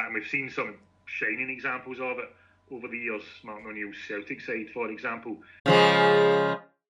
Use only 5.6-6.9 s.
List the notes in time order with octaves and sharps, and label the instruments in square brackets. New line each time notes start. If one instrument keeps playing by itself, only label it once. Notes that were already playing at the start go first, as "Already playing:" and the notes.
[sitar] C#3 F3 G#3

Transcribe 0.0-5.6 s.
And we've seen some shining examples of it over the years. Martin O'Neill's Celtic side, for example.